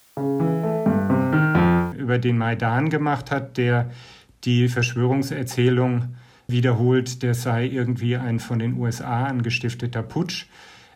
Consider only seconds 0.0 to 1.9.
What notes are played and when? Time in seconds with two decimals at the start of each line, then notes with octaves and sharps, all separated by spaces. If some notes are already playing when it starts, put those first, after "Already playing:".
0.17 C#3
0.40 E3
0.63 A3
0.86 G2
1.10 C3
1.33 D#3
1.55 F2